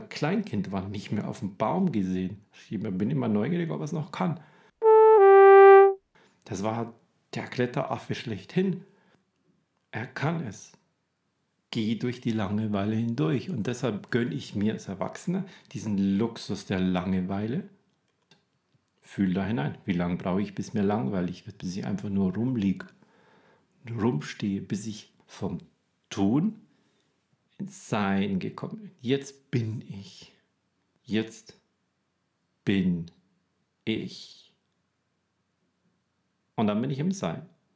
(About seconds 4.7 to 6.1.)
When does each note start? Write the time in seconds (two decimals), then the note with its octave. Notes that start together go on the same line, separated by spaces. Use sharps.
4.83 A4
5.18 G4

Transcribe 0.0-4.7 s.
Kleinkind war nicht mehr auf dem Baum gesehen. Ich bin immer neugierig, ob er es noch kann.